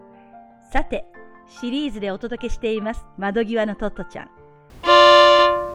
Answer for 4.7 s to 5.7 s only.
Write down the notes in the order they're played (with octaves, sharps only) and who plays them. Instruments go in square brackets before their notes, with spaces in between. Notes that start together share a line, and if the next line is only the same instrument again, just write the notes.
[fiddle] F4 D5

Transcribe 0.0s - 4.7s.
さて、シリーズでお届けしています窓際のトットちゃん。